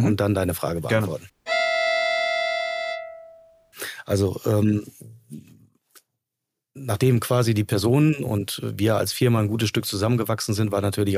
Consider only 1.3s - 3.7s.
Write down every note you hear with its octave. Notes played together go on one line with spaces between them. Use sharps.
E5 F5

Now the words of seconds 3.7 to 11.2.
Gerne. Also ähm, nachdem quasi die Personen und wir als Firma ein gutes Stück zusammengewachsen sind, war natürlich